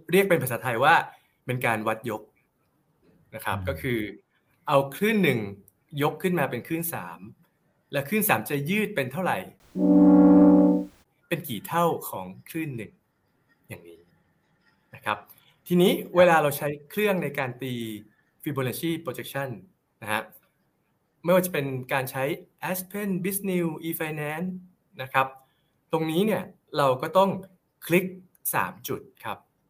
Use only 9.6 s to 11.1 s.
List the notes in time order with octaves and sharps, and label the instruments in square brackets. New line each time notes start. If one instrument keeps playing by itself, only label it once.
[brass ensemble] F#3 B3 C#4 D4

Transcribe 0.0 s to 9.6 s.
เรียกเป็นภาษาไทยว่าเป็นการวัดยกนะครับอืมก็คือเอาคลื่นหนึ่งยกขึ้นมาเป็นคลื่นสามและคลื่นสามจะยืดเป็นเท่าไหร่